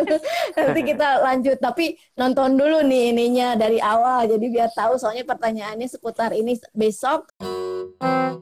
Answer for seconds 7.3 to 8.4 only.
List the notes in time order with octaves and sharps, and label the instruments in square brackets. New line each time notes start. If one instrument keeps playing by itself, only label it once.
[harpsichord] F#2 F#3 B5
[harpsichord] E3 F#3 [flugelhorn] C4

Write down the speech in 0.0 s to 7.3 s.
Nanti kita lanjut. Tapi nonton dulu nih ininya dari awal. Jadi biar tahu soalnya pertanyaannya seputar ini besok.